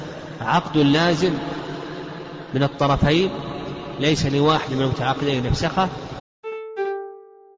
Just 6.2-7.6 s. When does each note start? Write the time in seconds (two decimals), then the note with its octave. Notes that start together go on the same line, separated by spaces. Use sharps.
6.44 A4
6.77 G4